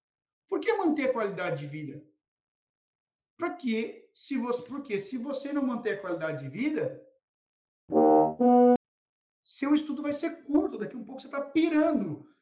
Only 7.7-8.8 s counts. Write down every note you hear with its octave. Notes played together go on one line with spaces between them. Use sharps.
D#2
B3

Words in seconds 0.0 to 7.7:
Por que manter a qualidade de vida? Porque se você, porque se você não manter a qualidade de vida,